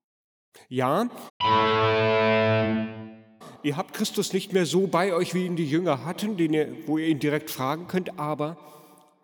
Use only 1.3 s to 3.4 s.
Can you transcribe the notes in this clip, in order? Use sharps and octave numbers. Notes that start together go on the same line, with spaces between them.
A2 B5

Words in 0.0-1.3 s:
Ja,